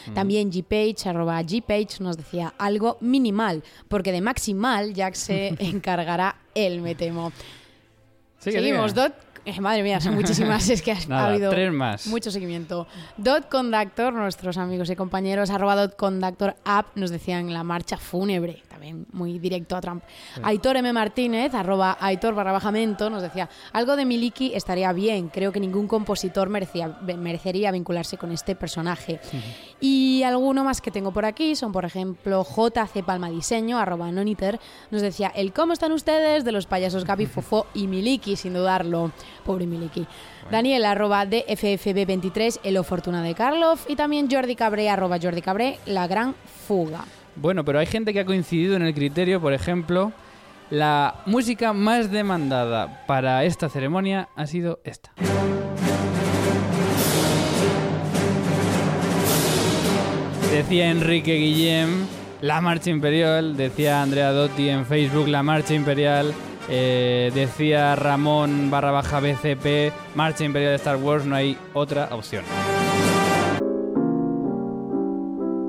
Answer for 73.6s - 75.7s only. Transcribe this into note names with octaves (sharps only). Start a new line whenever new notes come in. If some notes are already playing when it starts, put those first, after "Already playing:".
Already playing: G#3 C4 E4 G4 C#5
C#3 E3 A#3 C#4 F4
C#3 G3 A#3 C#4
G3 C#4 E4 G4
G3 C4 E4